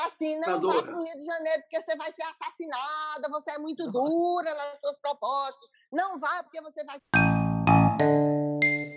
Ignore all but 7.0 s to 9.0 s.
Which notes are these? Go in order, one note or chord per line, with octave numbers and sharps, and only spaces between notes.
A1 G6 D#7
A1 G#5
D3 D#5
C7